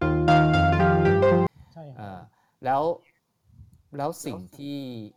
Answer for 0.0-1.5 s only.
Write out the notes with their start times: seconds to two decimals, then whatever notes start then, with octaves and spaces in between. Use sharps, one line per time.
0.01 D#2 F4
0.28 D#3 F5
0.53 F2 F5
0.72 F4
0.79 F3 G4
1.05 G2 G4
1.22 C5
1.31 F3